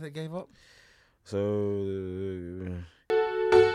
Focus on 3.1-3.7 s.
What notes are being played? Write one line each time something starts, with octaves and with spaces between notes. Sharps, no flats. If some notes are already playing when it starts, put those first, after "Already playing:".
Already playing: F#4 A4
F#4 A4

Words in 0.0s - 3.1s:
they gave up? So